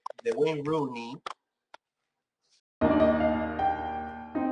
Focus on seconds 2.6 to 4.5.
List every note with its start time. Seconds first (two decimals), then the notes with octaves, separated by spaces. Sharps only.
2.81 D#2 D#3 A#3 D4 D#5
2.91 D5
3.00 D#5
3.20 F5
3.59 G5
4.35 C4 D#4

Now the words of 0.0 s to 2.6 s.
de Wayne Rooney